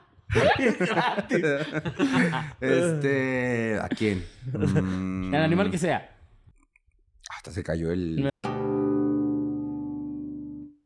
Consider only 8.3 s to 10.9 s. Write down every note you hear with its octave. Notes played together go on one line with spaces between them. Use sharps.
D2 B2 G4